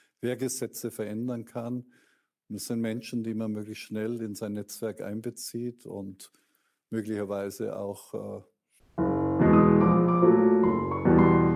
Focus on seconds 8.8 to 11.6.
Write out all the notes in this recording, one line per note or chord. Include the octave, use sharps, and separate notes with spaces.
F#1
E2 B2 G#3
D#6
A#1 D6
D6
A#2 F#3 A3
F#1 C6
C#6
E2 B2 G3
C6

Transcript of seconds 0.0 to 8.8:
wer Gesetze verändern kann. Und es sind Menschen, die man möglichst schnell in sein Netzwerk einbezieht und möglicherweise auch äh,